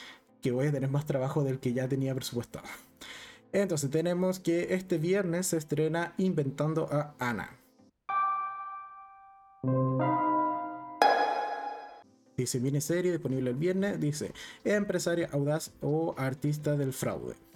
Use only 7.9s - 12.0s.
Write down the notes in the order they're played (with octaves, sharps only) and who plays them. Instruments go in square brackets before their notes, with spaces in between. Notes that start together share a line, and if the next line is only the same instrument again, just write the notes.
[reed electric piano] G5 D6
C3 C5
D#4 F5 B5
[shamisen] G#5